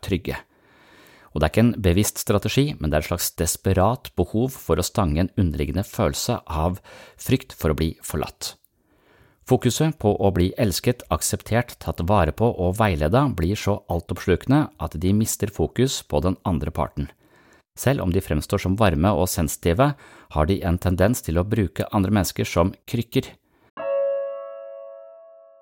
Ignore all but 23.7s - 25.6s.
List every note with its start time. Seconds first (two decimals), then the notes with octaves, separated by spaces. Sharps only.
23.77 C#5 E5 A#5